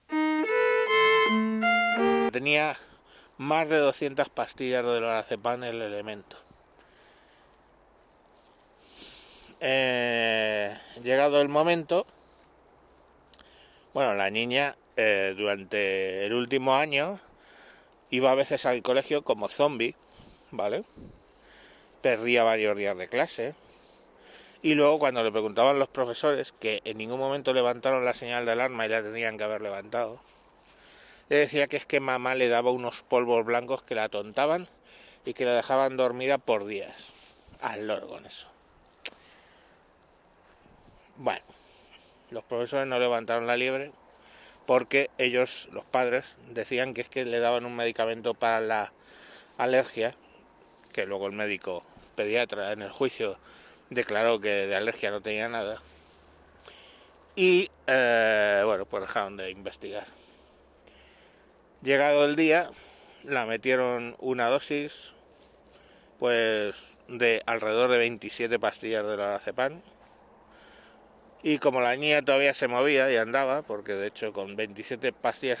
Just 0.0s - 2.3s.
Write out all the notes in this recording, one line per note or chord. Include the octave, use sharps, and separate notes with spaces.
D#4
A4 B4
A4 C6
A3
F5
A#3 G4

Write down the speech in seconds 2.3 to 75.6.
tenía más de 200 pastillas de lorazepam el elemento. Eh, llegado el momento, bueno, la niña eh, durante el último año iba a veces al colegio como zombie, ¿vale? Perdía varios días de clase. Y luego cuando le preguntaban los profesores, que en ningún momento levantaron la señal de alarma y la tenían que haber levantado, le decía que es que mamá le daba unos polvos blancos que la tontaban y que la dejaban dormida por días. Al loro con eso. Bueno, los profesores no levantaron la liebre porque ellos, los padres, decían que es que le daban un medicamento para la alergia, que luego el médico pediatra en el juicio declaró que de alergia no tenía nada. Y eh, bueno, pues dejaron de investigar. Llegado el día, la metieron una dosis, pues de alrededor de 27 pastillas de lorazepam. Y como la niña todavía se movía y andaba, porque de hecho con 27 pastillas